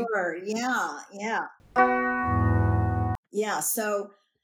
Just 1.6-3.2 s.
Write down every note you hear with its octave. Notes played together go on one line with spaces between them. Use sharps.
B3 F#4
E2 G#2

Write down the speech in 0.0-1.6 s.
can? Sure. Yeah. Yeah.